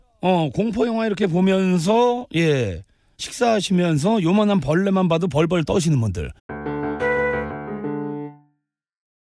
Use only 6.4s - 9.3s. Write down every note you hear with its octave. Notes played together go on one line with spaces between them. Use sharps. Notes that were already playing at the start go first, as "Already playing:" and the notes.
D2
D3
D2
D2 B4
D2
D2
D2
G#3
D3